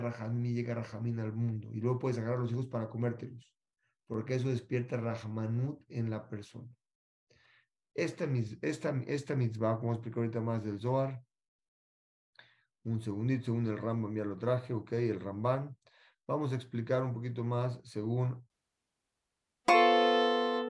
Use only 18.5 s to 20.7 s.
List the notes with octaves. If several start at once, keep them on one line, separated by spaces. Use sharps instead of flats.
B3 F4 A4 C5 C#6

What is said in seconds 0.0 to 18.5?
Rajamín y llegue Rajamín al mundo. Y luego puedes agarrar a los hijos para comértelos, porque eso despierta Rahmanut en la persona. Esta, esta, esta mitzvah, como explico ahorita más del Zohar, un segundito, según el Rambam ya lo traje, ok, el Ramban. Vamos a explicar un poquito más, según